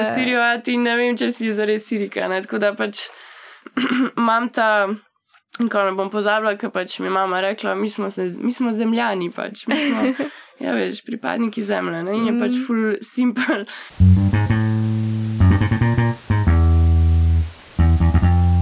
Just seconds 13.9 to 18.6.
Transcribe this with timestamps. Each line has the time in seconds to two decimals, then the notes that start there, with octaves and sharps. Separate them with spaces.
14.00 F#2
14.17 G2
14.33 G#2
14.50 A2
15.40 F#2
15.51 G2
15.61 G#2
15.71 A2
15.81 A#2
15.98 A#2
16.30 G#2
16.47 E2
17.79 E2
18.00 E2
18.14 E2
18.22 F2